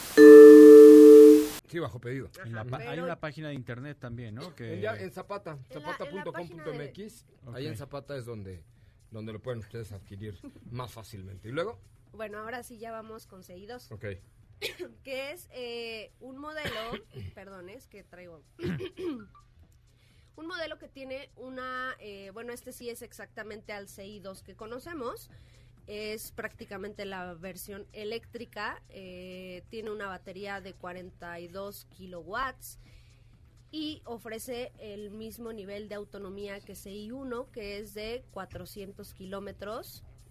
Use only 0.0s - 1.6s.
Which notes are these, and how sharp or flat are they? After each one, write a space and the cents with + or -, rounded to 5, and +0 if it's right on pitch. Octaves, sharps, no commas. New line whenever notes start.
D#4 -40 A4 +0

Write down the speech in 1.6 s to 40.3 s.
Sí, bajo pedido. Ajá, Hay una página de internet también, ¿no? Que En, ya- en Zapata, zapata.com.mx. Ahí en Zapata es donde, donde lo pueden ustedes adquirir más fácilmente. Y luego, Bueno, ahora sí ya vamos con seguidos, ok. que es eh, un modelo, perdón, es que traigo un modelo que tiene una, eh, bueno, este sí es exactamente al CI2 que conocemos, es prácticamente la versión eléctrica, eh, tiene una batería de 42 kilowatts y ofrece el mismo nivel de autonomía que CI1, que es de 400 kilómetros.